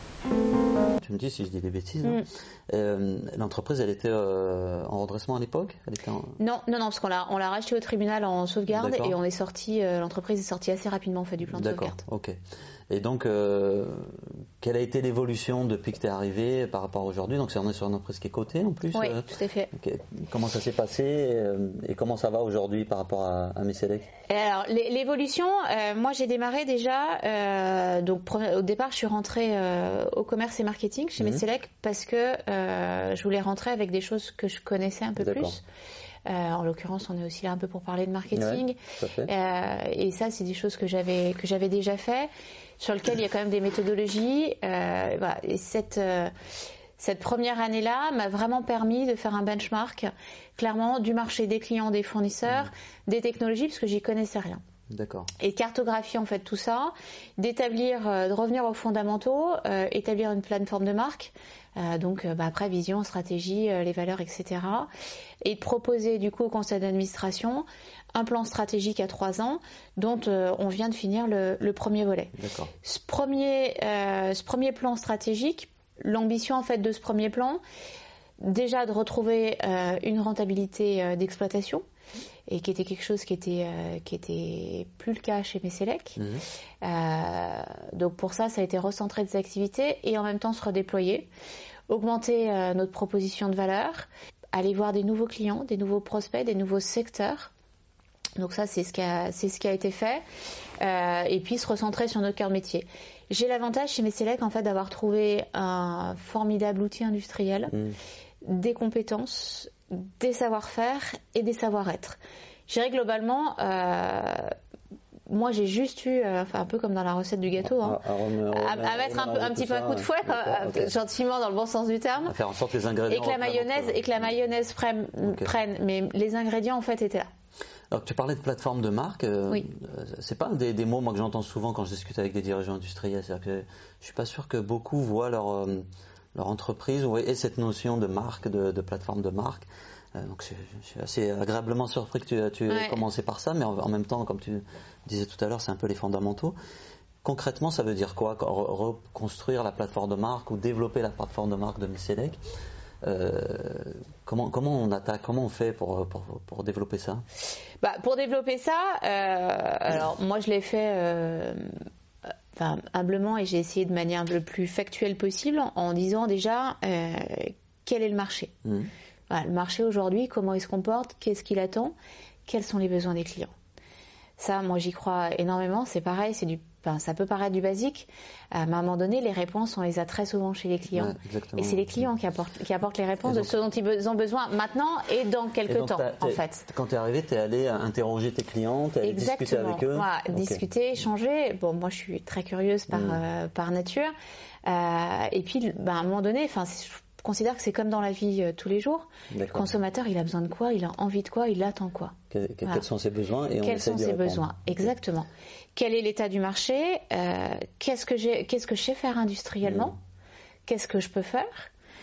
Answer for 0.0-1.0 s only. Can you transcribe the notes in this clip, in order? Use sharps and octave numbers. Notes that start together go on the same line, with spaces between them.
C4
A3 B3
A#3 C4
G#3 A#3